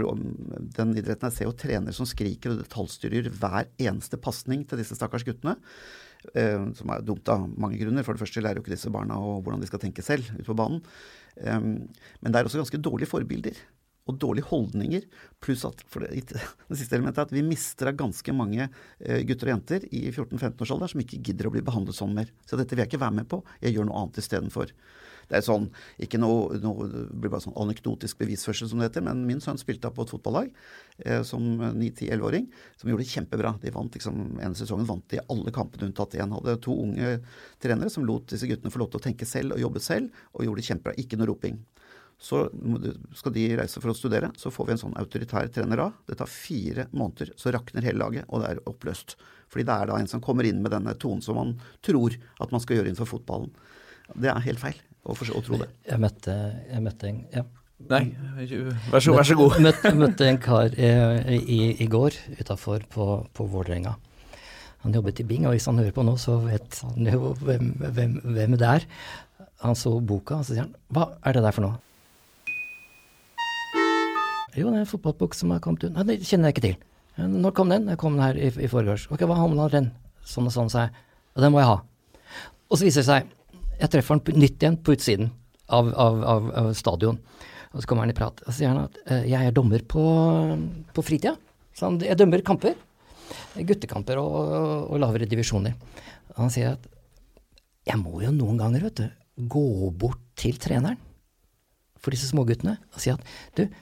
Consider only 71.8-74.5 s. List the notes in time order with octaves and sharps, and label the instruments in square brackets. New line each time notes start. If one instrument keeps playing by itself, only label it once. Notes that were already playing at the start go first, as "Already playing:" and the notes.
[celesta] D#7
[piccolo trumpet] A#5
[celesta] E4 G4 A#6 [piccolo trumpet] A4
[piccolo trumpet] A5 [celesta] D#6